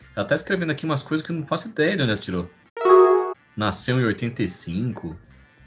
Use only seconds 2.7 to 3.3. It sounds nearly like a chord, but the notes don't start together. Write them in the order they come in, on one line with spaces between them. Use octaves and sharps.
A#4 E5 F#4 G#4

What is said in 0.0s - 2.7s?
Ela tá escrevendo aqui umas coisas que eu não faço ideia de onde ela tirou.